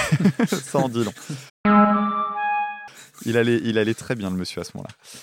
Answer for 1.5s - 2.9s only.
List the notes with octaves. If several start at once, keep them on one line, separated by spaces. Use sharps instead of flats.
G#3 E6
D6
G#5